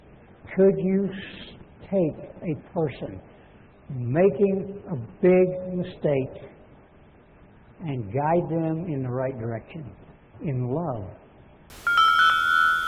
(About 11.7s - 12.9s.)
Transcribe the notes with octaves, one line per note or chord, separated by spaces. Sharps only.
F6
E6
F6
F#6
E6